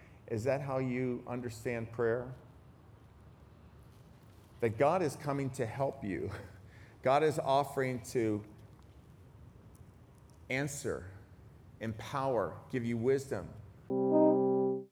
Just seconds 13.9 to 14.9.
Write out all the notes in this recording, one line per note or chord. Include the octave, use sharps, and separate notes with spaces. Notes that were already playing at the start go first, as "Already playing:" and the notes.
Already playing: C3 G3
D#4